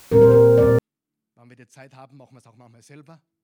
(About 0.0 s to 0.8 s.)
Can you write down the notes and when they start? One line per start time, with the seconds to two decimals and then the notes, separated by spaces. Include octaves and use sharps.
0.12 A#2 G3 C4 A#4
0.21 C5
0.31 A#4
0.58 A#2 G3 C4 D5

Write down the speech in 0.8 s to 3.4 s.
Wenn wir die Zeit haben, machen wir es auch manchmal selber.